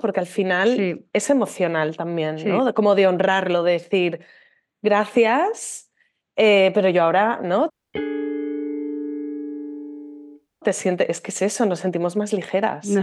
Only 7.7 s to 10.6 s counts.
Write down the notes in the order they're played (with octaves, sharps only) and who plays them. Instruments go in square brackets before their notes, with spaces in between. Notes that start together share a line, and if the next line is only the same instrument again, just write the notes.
[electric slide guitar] D4 G#4 A4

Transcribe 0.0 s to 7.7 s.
Porque al final es emocional también, ¿no? Como de honrarlo, de decir, gracias, eh, pero yo ahora, ¿no?